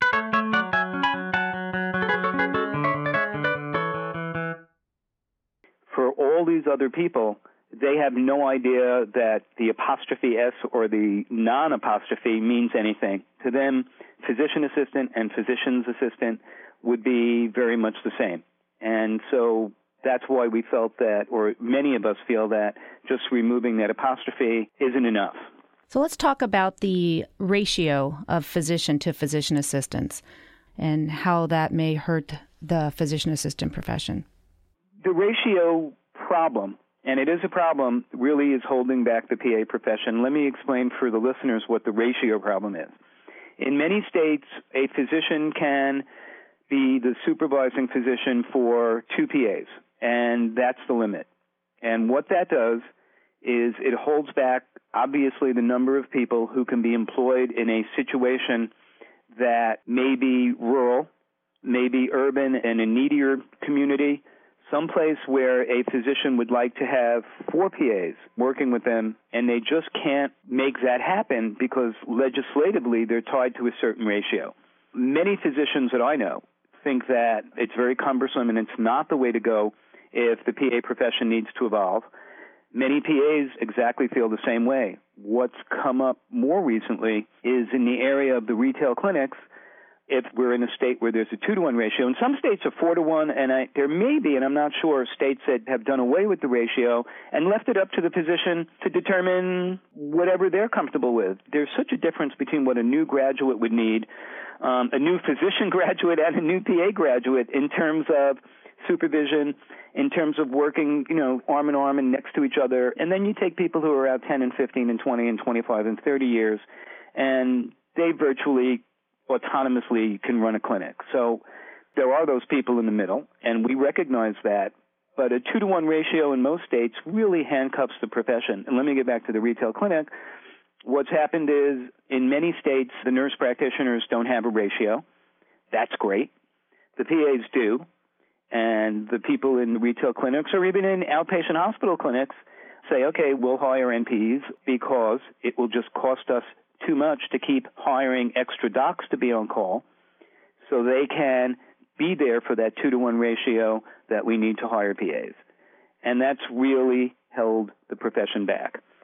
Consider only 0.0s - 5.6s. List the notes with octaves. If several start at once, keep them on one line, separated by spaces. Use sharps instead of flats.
B4
A3 A4 C#5
A3 C#5 E5
F#3 D5 F#5
F#3 E5 G#5
C#4
G#5 B5
F#3
F#3 F#5 A5
F#3
F#3
F#3
A4
G#4 B4
F#3
A4 C#5
C#4
G#4 B4
G#3 F#4 A4
D3
C#5 E5
D3
D5
G#3 C#5 E5
D3
B4 D5
D3
E3 A4 C#5
E3
E3
E3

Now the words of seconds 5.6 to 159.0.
for all these other people, they have no idea that the apostrophe S or the non apostrophe means anything. To them, physician assistant and physician's assistant would be very much the same. And so that's why we felt that, or many of us feel that, just removing that apostrophe isn't enough. So let's talk about the ratio of physician to physician assistants and how that may hurt the physician assistant profession. The ratio problem, and it is a problem, really is holding back the PA profession. Let me explain for the listeners what the ratio problem is. In many states, a physician can be the supervising physician for two PAs, and that's the limit. And what that does is it holds back, obviously, the number of people who can be employed in a situation that may be rural, may be urban and a needier community, someplace where a physician would like to have four PAs working with them, and they just can't make that happen because legislatively they're tied to a certain ratio. Many physicians that I know think that it's very cumbersome and it's not the way to go if the PA profession needs to evolve. Many PAs exactly feel the same way. What's come up more recently is in the area of the retail clinics. If we're in a state where there's a two to one ratio, in some states a four to one, and I, there may be, and I'm not sure, states that have done away with the ratio and left it up to the physician to determine whatever they're comfortable with. There's such a difference between what a new graduate would need um, a new physician graduate and a new PA graduate in terms of supervision, in terms of working, you know, arm in arm and next to each other. And then you take people who are out 10 and 15 and 20 and 25 and 30 years, and they virtually autonomously can run a clinic. So there are those people in the middle, and we recognize that. But a two to one ratio in most states really handcuffs the profession. And let me get back to the retail clinic. What's happened is in many states, the nurse practitioners don't have a ratio. That's great. The PAs do. And the people in retail clinics or even in outpatient hospital clinics say, okay, we'll hire NPs because it will just cost us too much to keep hiring extra docs to be on call so they can be there for that two to one ratio that we need to hire PAs. And that's really held the profession back.